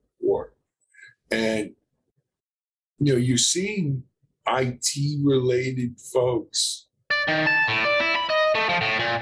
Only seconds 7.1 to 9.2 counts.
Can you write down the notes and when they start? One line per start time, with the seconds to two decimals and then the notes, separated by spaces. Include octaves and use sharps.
7.11 D5
7.28 D#3
7.47 A5
7.68 A2
7.85 D5
8.00 E4
8.16 B5
8.30 D#5
8.55 A3
8.69 F3
8.81 A2
8.99 A#2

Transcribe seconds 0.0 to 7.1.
war, and you know you're seeing IT related folks,